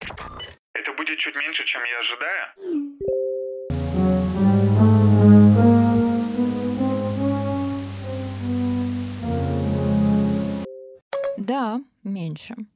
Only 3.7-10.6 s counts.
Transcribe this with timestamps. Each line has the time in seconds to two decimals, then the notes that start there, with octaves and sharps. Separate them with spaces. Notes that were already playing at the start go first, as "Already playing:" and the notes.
Already playing: E2 C#3
3.93 F#3
4.33 G#2 G3
4.75 A3
5.15 G#3
5.55 A#3
5.96 G#2
6.36 B3
6.78 C4
7.18 C#4
7.58 G2
7.99 C4
8.40 B3
9.20 F2 C#3 A#3
9.61 G#3